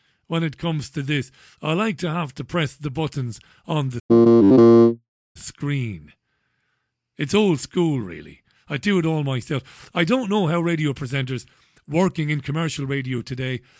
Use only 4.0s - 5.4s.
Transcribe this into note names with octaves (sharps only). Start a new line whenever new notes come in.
A#2
A#2
G2
C3
A#2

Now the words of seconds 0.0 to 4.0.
When it comes to this, I like to have to press the buttons on the